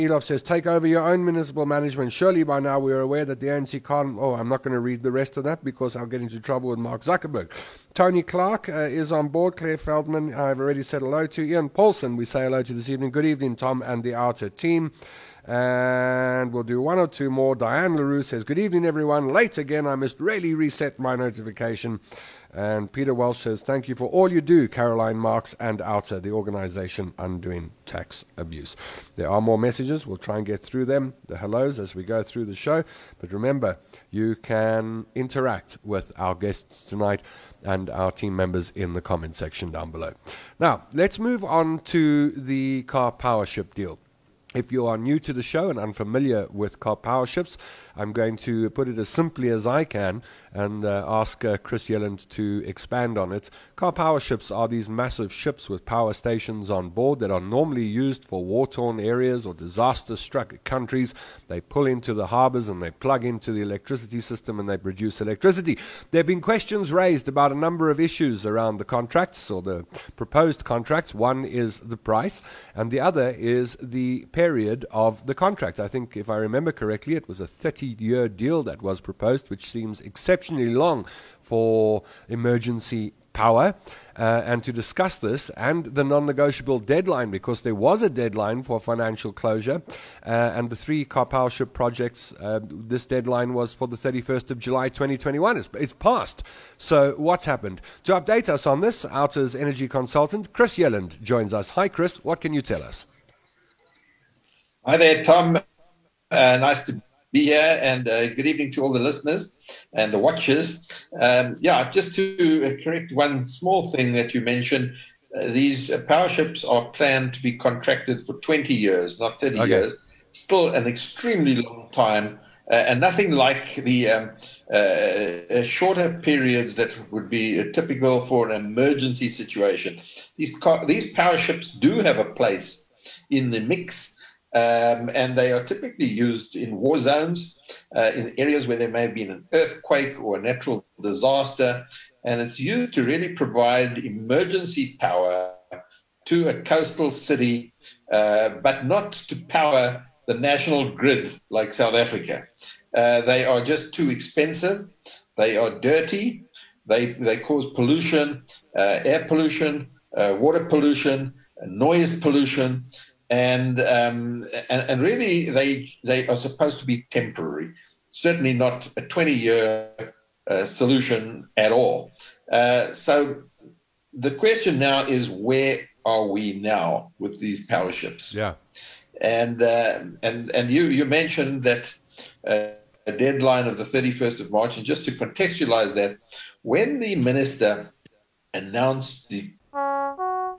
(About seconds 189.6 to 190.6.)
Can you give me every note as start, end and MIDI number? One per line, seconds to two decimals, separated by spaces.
189.75 190.11 61
190.19 190.52 66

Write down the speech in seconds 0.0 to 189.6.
Elof says, Take over your own municipal management. Surely by now we're aware that the ANC can't. Oh, I'm not going to read the rest of that because I'll get into trouble with Mark Zuckerberg. Tony Clark uh, is on board. Claire Feldman, I've already said hello to. Ian Paulson, we say hello to this evening. Good evening, Tom and the OUTA team. And we'll do one or two more. Diane LaRue says, Good evening, everyone. Late again. I must really reset my notification. And Peter Welsh says, Thank you for all you do, Caroline Marks and OUTA, the organization Undoing Tax Abuse. There are more messages. We'll try and get through them, the hellos, as we go through the show. But remember, you can interact with our guests tonight and our team members in the comment section down below. Now, let's move on to the Karpowership deal. If you are new to the show and unfamiliar with Karpowerships, I'm going to put it as simply as I can and uh, ask uh, Chris Yelland to expand on it. Karpowerships are these massive ships with power stations on board that are normally used for war torn areas or disaster struck countries. They pull into the harbors and they plug into the electricity system and they produce electricity. There have been questions raised about a number of issues around the contracts or the proposed contracts. One is the price, and the other is the period of the contract. I think, if I remember correctly, it was a 30 year deal that was proposed, which seems exceptionally long for emergency power. Uh, and to discuss this and the non negotiable deadline, because there was a deadline for financial closure, uh, and the three Karpowership projects, uh, this deadline was for the 31st of July 2021. It's, it's passed. So, what's happened? To update us on this, OUTA's energy consultant, Chris Yelland, joins us. Hi, Chris. What can you tell us? Hi there, Tom. Uh, nice to be here, and uh, good evening to all the listeners and the watchers. Um, yeah, just to correct one small thing that you mentioned, uh, these uh, power ships are planned to be contracted for 20 years, not 30 okay. years. Still an extremely long time. Uh, and nothing like the um, uh, shorter periods that would be typical for an emergency situation. These car- these power ships do have a place in the mix, um, and they are typically used in war zones, uh, in areas where there may have been an earthquake or a natural disaster. And it's used to really provide emergency power to a coastal city, uh, but not to power the national grid like South Africa. Uh, they are just too expensive. They are dirty. They, they cause pollution, uh, air pollution, uh, water pollution, noise pollution and um, and, and really they they are supposed to be temporary, certainly not a 20 year uh, solution at all. Uh, so the question now is where are we now with these power ships? Yeah, and uh, and and you you mentioned that. Uh, a deadline of the 31st of March, and just to contextualize that, when the minister announced the